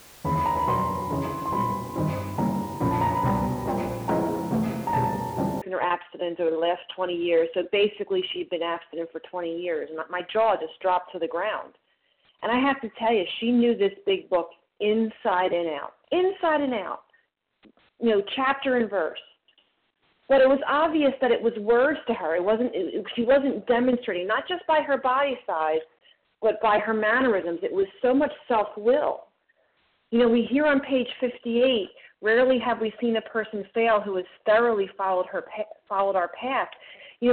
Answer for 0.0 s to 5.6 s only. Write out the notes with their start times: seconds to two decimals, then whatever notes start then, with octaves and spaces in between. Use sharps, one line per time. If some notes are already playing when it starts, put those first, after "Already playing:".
0.25 D#2 C#3 E3 B5
0.36 B5
0.46 A#5
0.56 B5
0.67 B2 F#3 A#3 D4 C6
1.10 C#3 E3 G#3 C#4
1.46 C6
1.52 B1 A#2 G3 C4 B5
1.96 G2 D#3 G3 C4 D#4
2.38 C#3 E3 G3 A#3 A#5
2.80 B1 A#2 F3 A3 C#4 B5
2.91 A5
3.01 A#5
3.12 B5
3.24 C2 B2 G3 B3
3.65 A#1 A#2 G3 C4
4.08 C#3 F3 G#3 B3 E4 A#5
4.51 C3 E3 A3
4.87 A#5
4.93 C#2 B2 G3 A5
5.36 F2 C#3 E3 G3 C4